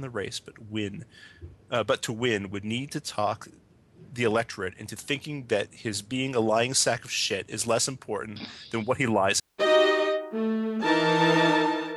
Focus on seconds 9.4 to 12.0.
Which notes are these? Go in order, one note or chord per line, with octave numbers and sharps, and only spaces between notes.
D#4 F#4 G4 D#5
A3
E3 D#4 A#4 A5